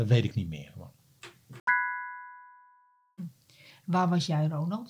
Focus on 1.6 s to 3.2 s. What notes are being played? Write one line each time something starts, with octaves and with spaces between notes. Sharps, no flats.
B5 F#6 G#6 B6 C7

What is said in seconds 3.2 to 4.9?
Waar was jij, Ronald?